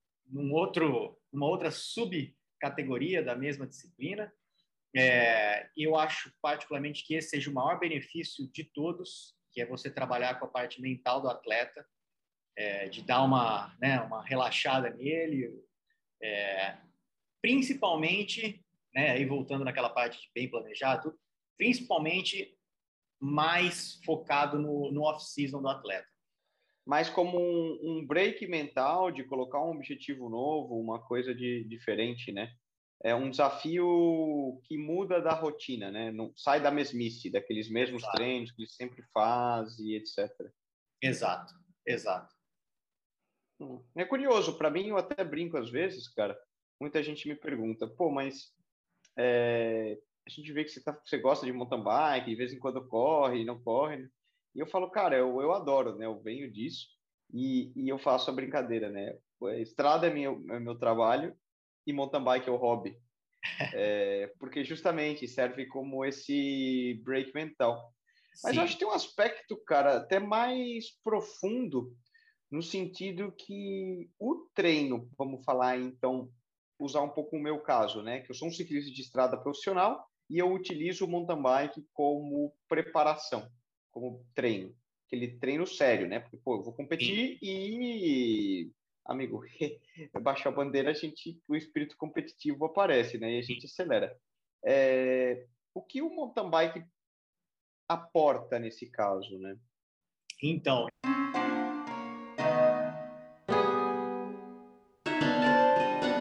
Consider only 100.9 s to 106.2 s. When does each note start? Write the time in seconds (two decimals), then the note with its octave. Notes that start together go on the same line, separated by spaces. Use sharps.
101.04 C4 C#4
101.34 A#3 D4 F4 C5 F#5
101.87 A#3 C#5
102.38 D#3 A3 B3 D#4 D#5
103.48 G3 B3 G#4
105.06 D#4 C#5 E5 F#5
105.21 B3 D4 F5 C6
105.42 C5 D5 A5
105.76 G3 D#5
106.02 B3 D4 F#5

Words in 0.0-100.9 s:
num outro, uma outra subcategoria da mesma disciplina. É, eu acho particularmente que esse seja o maior benefício de todos, que é você trabalhar com a parte mental do atleta, é, de dar uma, né, uma relaxada nele, é, principalmente, né, aí voltando naquela parte de bem planejado, principalmente mais focado no, no off-season do atleta. Mas como um, um, break mental de colocar um objetivo novo, uma coisa de diferente, né? É um desafio que muda da rotina, né? Não sai da mesmice, daqueles mesmos exato. treinos que ele sempre faz e etc. Exato, exato. Hum, é curioso, para mim eu até brinco às vezes, cara, muita gente me pergunta, pô, mas é, a gente vê que você, tá, você gosta de mountain bike, de vez em quando corre, não corre, né? E eu falo, cara, eu, eu adoro, né? Eu venho disso e, e eu faço a brincadeira, né? Estrada é meu, é meu trabalho e mountain bike é o hobby. É, porque justamente serve como esse break mental. Mas Sim. eu acho que tem um aspecto, cara, até mais profundo, no sentido que o treino, vamos falar então, usar um pouco o meu caso, né? Que eu sou um ciclista de estrada profissional e eu utilizo o mountain bike como preparação, como treino, aquele treino sério, né? Porque pô, eu vou competir Sim. e amigo, baixar a bandeira, a gente, o espírito competitivo aparece, né? E a gente acelera. É, o que o mountain bike aporta nesse caso, né? Então,